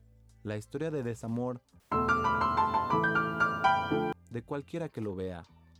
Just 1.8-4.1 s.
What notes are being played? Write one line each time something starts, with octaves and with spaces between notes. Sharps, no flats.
E2 B2 A3 C6 E6
D6 F6
B5 D6
D6
C6 E6
A5 C6
A5 C6
A2 E3 A3 B5 D6
G6
D6 F6
D6 F6
G5 B5
D3 F3 A3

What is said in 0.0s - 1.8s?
la historia de desamor